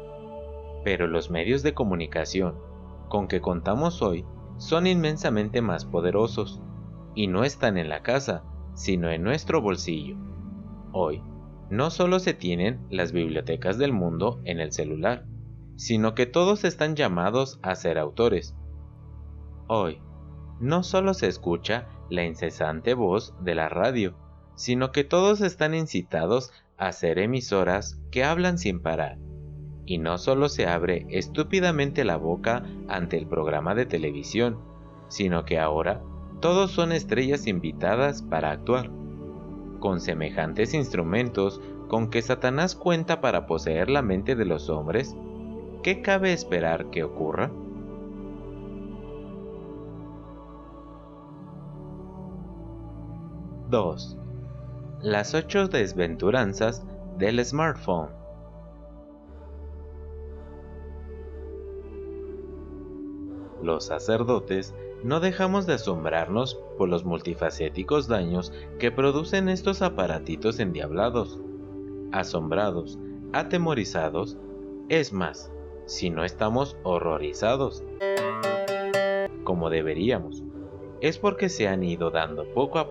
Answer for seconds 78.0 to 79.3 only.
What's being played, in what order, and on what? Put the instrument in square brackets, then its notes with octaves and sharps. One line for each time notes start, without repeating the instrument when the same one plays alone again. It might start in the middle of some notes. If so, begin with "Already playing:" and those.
Already playing: [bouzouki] G3
A2
G3
G3
G3